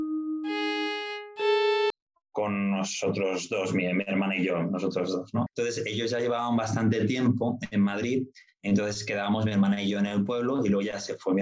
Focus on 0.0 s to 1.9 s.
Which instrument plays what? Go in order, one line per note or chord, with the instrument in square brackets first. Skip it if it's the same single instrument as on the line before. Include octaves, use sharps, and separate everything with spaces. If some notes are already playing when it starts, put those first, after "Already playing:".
Already playing: [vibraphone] D#4
[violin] G#4
[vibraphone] G#4 [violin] A4